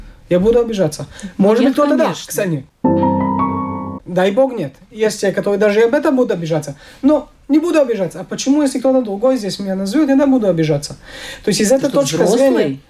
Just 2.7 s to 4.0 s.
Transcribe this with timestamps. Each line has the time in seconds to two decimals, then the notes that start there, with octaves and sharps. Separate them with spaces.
2.84 G2 E3 G3 C4 A5
3.02 A#5
3.20 B5
3.39 C#6